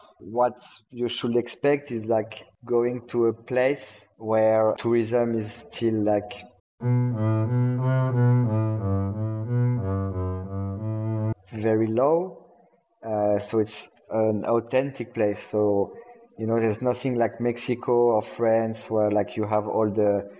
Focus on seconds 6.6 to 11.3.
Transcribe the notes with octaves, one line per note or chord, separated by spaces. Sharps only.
B2
A2
B2
C3
B2
A2
G2
A2
B2
G2
F#2
G2
A2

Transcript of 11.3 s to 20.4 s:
very low. Uh, so it's an authentic place. So you know there's nothing like mexico or france where like you have all the